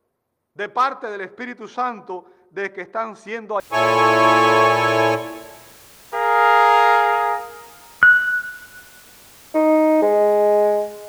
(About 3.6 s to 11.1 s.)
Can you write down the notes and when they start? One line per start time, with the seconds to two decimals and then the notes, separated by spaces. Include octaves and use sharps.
3.72 A#2 E4 A4 C#5 G#5 C#6
6.14 G#4 A#4 F5 A#5
8.03 F#6
9.54 D#4
10.02 G#3